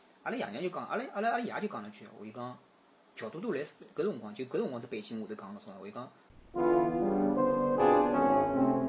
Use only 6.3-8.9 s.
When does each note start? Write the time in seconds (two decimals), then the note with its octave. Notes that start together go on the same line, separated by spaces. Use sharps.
6.55 D3 E3 B3 F4
7.00 C#3 G3 B3 D4
7.34 D3 B3 C5
7.76 B2 B3 C4 D4 F4 G#4
8.11 G#1 C#4
8.52 C3 A3 C4